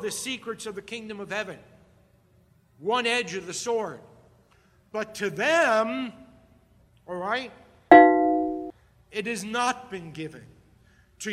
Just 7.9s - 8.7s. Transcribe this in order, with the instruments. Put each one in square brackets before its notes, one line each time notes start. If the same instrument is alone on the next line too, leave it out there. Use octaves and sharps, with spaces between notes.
[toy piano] D#4 F#4 B4 F5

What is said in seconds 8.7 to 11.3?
it has not been given. To